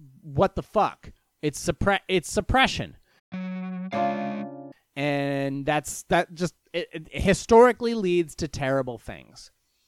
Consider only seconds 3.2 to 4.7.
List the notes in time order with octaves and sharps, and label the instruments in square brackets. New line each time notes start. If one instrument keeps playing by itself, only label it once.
[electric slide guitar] F#3
[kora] C#3 D4 F4 [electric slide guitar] G#3 F5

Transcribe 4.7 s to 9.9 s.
and that's that just it, it historically leads to terrible things.